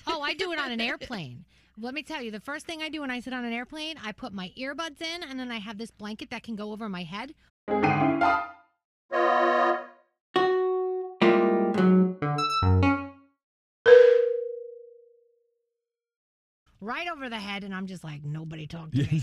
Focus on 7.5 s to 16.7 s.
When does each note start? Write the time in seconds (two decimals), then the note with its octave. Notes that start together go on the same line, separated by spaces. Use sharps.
7.68 G#3 C4 G#4
7.82 G#1 D3 G5 C7 D#7
8.00 C#4 E4
8.21 F5 G5 A5 B5 D#6
9.12 B3 F4 C#5 D#5
10.36 F#4
11.22 G3 G#3 A#3 E4 F4 G4
11.74 G#2 F#3
12.22 D3
12.38 E6
12.50 E6
12.62 F#2
12.82 C#4
13.86 A#4 B4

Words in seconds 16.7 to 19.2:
right over the head, and I'm just like, nobody talk to me.